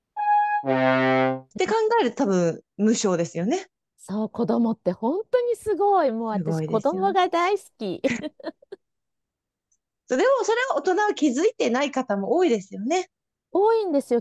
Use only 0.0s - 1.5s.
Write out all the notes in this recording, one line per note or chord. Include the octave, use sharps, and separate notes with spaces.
G#5
C3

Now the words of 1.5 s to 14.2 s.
って考えると多分無償ですよね。そう、子供って本当にすごい。もう私、子供が大好き。それを、それを大人は気づいてない方も多いですよね。多いんですよ。